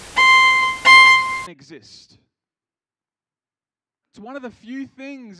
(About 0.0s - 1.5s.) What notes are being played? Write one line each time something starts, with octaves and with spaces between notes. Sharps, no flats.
C6
C6